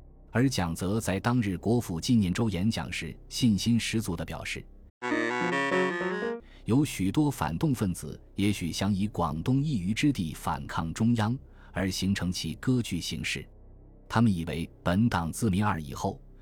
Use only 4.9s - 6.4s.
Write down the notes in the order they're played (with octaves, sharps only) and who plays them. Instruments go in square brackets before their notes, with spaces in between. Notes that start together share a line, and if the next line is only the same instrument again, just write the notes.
[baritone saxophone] B2
[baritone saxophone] A#2 [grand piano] D#4
[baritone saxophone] B2
[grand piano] F3
[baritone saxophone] C#3
[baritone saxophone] C#3 [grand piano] F#3
[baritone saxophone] F3
[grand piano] F#3
[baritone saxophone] G#3
[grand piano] A#3